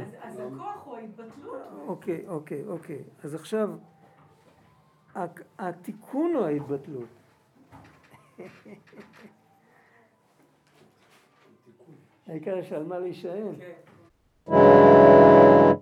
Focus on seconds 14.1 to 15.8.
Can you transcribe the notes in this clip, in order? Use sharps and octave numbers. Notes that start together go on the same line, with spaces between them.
G2 C#3 E3 F#3 G#3 E4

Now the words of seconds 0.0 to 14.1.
אז, אז הכוח הוא ההתבטלות. אוקיי, אוקיי, אוקיי. אז עכשיו, התיקון הוא ההתבטלות. העיקר יש על מה להישען.